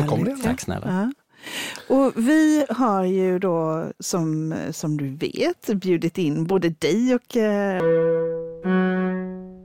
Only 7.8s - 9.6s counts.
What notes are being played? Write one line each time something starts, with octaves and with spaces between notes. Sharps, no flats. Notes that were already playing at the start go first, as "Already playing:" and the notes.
Already playing: E3
F#3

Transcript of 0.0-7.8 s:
välkommen igen. Tack snälla. Ja. Och vi har ju då som, som du vet bjudit in både dig och eh,